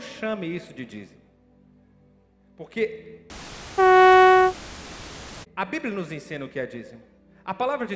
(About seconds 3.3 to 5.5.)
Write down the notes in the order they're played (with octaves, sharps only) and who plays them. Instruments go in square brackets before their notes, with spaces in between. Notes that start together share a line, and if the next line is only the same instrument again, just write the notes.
[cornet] F#4